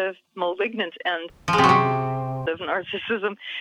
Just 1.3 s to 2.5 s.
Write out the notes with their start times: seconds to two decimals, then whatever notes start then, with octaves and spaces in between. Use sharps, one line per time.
1.48 F3
1.53 G#3
1.58 C3
1.64 F#3
1.69 C3